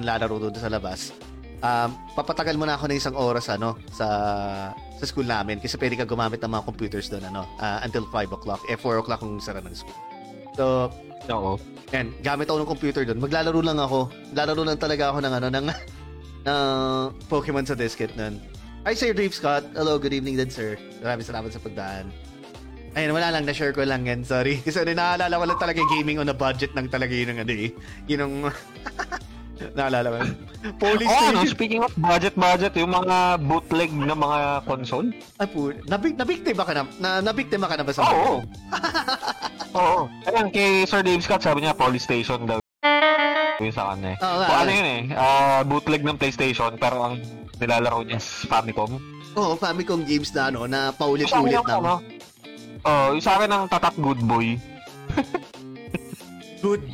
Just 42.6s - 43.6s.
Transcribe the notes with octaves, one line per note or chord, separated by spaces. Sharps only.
D4
D#4
D4
D#4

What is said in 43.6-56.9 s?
yun sa kanya. Oo nga, o, eh. ano yun eh, ah, bootleg ng PlayStation, pero ang nilalaro niya is Famicom. Oo, Famicom games na ano, na paulit-ulit yung, na. ano, oh, yung sa akin ng tatak good boy. Good